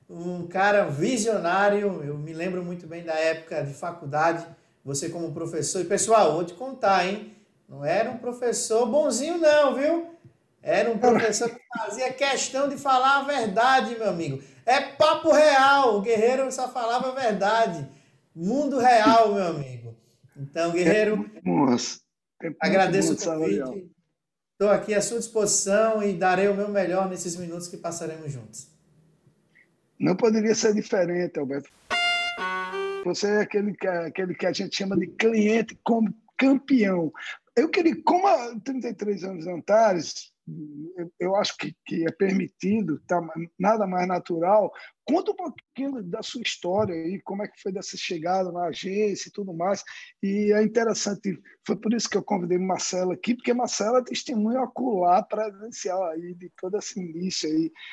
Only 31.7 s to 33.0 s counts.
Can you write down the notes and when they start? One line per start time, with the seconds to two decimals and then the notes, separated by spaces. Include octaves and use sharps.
31.91 F5
32.38 F#3 F#4
32.71 G4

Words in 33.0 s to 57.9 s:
Você é aquele que, aquele que a gente chama de cliente como campeão. Eu queria, como há 33 anos Antares, eu acho que, que é permitido, tá, nada mais natural. Conta um pouquinho da sua história aí, como é que foi dessa chegada na agência e tudo mais. E é interessante, foi por isso que eu convidei Marcela aqui, porque Marcela é testemunha ocular presencial aí de todo esse início aí